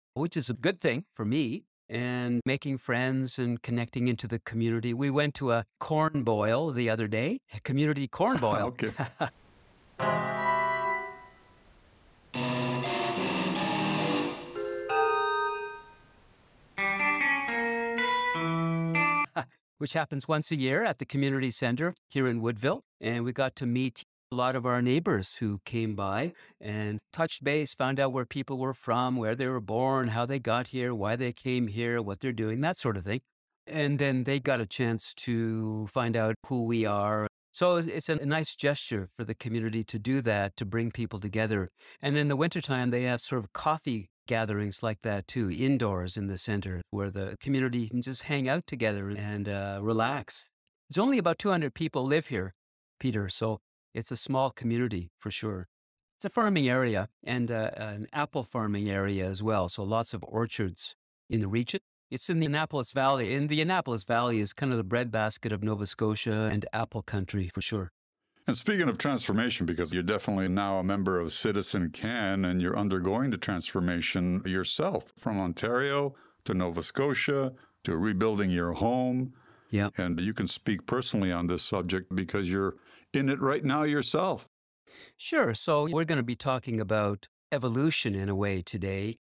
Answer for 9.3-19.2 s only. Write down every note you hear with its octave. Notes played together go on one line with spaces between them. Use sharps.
C3 G#3 F#4 G4 E5
B5
C3 B3
F4 F#4 D5 F5
F#3 C4 E4 G4 C#5
B2 D#3 G3 G4 D5 G#5
D4 F4 G4 B4 D5
F4 G#4 C5
G#4 A4 G5 A#5 D#6 G6
G3
D4
C#4
A#3
B4
E3
D4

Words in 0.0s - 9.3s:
which is a good thing for me and making friends and connecting into the community. We went to a corn boil the other day, a community corn boil,